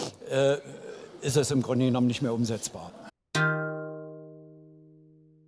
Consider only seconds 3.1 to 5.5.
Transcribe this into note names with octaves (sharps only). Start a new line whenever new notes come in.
D#3 F4 G4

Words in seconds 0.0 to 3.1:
äh, ist es im Grunde genommen nicht mehr umsetzbar.